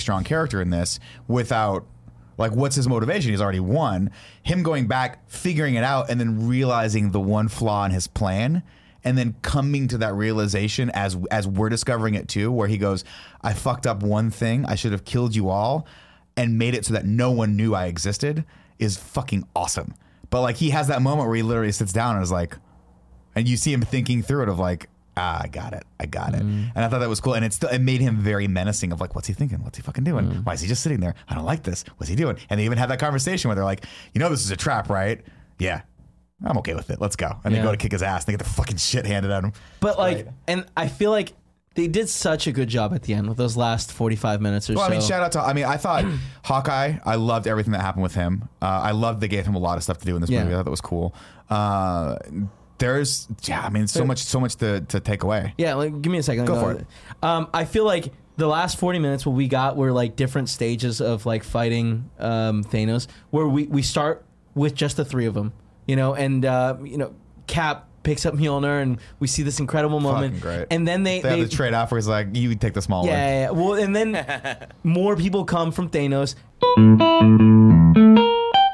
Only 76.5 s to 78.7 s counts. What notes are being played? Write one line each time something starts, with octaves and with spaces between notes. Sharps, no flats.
B4
A2
E4
A2
A2
E2
A3
A#4
G5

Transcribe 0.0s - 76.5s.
strong character in this without like what's his motivation? He's already won. Him going back, figuring it out and then realizing the one flaw in his plan and then coming to that realization as as we're discovering it too where he goes, I fucked up one thing. I should have killed you all and made it so that no one knew I existed is fucking awesome. But like he has that moment where he literally sits down and is like, and you see him thinking through it of like, ah, I got it, I got it, Mm. and I thought that was cool, and it still it made him very menacing of like, what's he thinking? What's he fucking doing? Mm. Why is he just sitting there? I don't like this. What's he doing? And they even had that conversation where they're like, you know, this is a trap, right? Yeah. I'm okay with it. Let's go. And Yeah. they go to kick his ass. And they get the fucking shit handed at him. But like, and I feel like they did such a good job at the end with those last forty five minutes or Well, so. I mean, shout out to. I mean, I thought Hawkeye. I loved everything that happened with him. Uh, I loved they gave him a lot of stuff to do in this Yeah. movie. I thought that was cool. Uh, there's, yeah, I mean, so much, so much to, to take away. Yeah, like give me a second. Go for it. Um, I feel like the last forty minutes, what we got were like different stages of like fighting um, Thanos, where we we start with just the three of them, you know, and uh, you know, Cap picks up Mjolnir, and we see this incredible moment, and then they They, they, have the trade off where he's like, you take the small yeah, one. yeah, yeah. Well, and then more people come from Thanos,